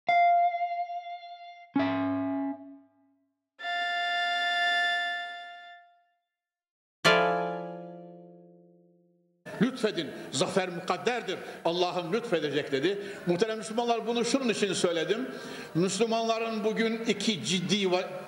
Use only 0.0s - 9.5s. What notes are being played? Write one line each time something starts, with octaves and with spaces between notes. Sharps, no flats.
F5
C#4 E5
F5 A6
F3 E4 A4 D5 F5 G#5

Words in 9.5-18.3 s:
Lütfedin. Zafer mukadderdir. Allah'ım lütfedecek dedi. Muhterem Müslümanlar bunu şunun için söyledim. Müslümanların bugün iki ciddi